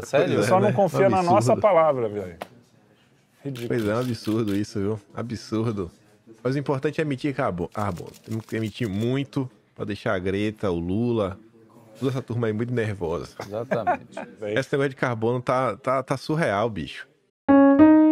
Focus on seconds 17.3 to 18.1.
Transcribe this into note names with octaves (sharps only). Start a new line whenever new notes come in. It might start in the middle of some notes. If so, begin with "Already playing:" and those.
C#4
D#4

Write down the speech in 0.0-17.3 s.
O sério? pessoal É, não né? confia na Absurdo. nossa palavra, velho. Ridículo. Pois é, um absurdo isso, viu? Absurdo. Mas o importante é emitir carbono. carbono. Temos que emitir muito pra deixar a Greta, o Lula, toda essa turma aí muito nervosa. Exatamente. Esse negócio de carbono tá, tá, tá surreal, bicho.